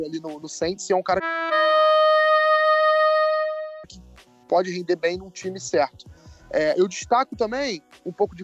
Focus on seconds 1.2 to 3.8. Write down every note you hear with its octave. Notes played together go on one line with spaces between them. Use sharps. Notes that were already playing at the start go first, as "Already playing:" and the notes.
E4
D#5